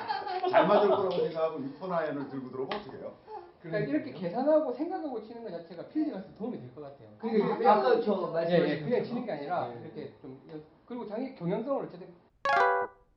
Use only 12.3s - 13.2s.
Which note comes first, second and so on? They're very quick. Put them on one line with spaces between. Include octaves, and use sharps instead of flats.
C#5 G#5 F5 G4 B4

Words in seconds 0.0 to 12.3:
잘 맞을 거라고 생각하고 6번 아이언을 들고 들어오면 어떡해요? 그러니까 이렇게 계산하고 생각하고 치는 것 자체가 필드 가서 도움이 될 것 같아요. 그러니까 그냥- 아까 저 예, 말씀하신 예, 그냥 치는 게 아니라 네. 이렇게 좀 연- 그리고 자기 경향성을 어쨌든